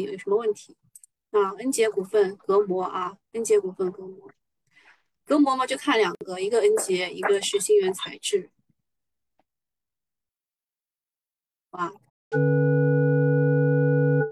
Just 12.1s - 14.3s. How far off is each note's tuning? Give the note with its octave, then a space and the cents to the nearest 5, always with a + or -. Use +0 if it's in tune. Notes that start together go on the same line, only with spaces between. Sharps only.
D3 -5 C#4 -20 B4 -20